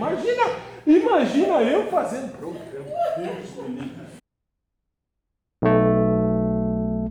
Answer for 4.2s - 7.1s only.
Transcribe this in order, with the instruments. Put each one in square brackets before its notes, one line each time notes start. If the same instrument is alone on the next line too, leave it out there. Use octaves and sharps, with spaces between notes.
[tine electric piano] B1 A3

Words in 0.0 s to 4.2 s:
Imagina, imagina eu fazendo programa. Deus me livre.